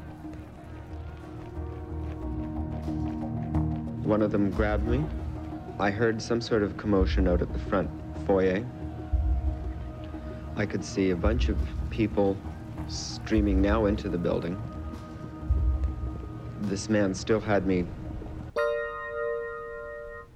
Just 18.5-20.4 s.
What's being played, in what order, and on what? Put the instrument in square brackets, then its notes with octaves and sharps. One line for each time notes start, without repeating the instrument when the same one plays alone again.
[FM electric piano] A#4 D5 C6 D#6 F6 A#6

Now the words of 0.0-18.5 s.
One of them grabbed me. I heard some sort of commotion out at the front foyer. I could see a bunch of people streaming now into the building. This man still had me